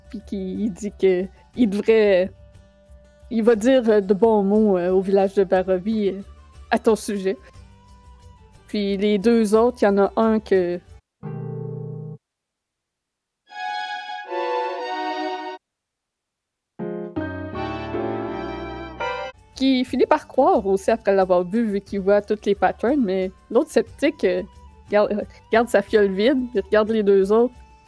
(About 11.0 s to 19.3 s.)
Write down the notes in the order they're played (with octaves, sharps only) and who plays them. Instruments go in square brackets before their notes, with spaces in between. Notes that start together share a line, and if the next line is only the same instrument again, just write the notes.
[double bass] B2 [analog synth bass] D#3 [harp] G#3 A3 G4
[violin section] F#5 G#5 G#6
F4 F#4 B4 C#5 A5
D#4 F#4 F#5 A#5
[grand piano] F3 G#3
[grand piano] F#2 G6 [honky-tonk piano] D#4
[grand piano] D1 C#6 [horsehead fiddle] D4 E4 [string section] F#4 G5 A5
[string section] A2 C#4 [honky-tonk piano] A3 [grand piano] F4 G4
[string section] B1 G5
[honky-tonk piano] B4 D5 A#5 [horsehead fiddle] C5 [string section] G5 B5 [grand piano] F6 D7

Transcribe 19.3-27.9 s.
qui finit par croire aussi après l'avoir vu, vu qu'il voit toutes les patterns, mais l'autre sceptique euh, garde, garde sa fiole vide, il regarde les deux autres,